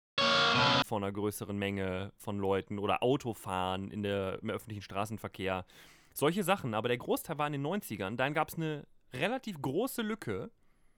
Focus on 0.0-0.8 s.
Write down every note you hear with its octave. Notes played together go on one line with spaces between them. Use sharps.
A#3 C#5
C#2 B2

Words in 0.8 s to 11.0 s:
vor einer größeren Menge von Leuten oder Autofahren in der, im öffentlichen Straßenverkehr. Solche Sachen, aber der Großteil war in den 90ern. Dann gab es eine relativ große Lücke,